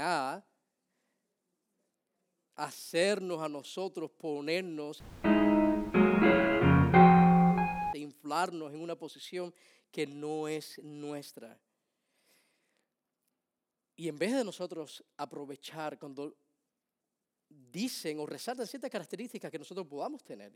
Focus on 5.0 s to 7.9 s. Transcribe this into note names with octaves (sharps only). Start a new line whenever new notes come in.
G#3 D#4 E4
F#3 G#3 A#3
E4 F4 G#4 C#5
F2 C#3 A#3 F4
F3 F#4 G#4 C5 G5
G#5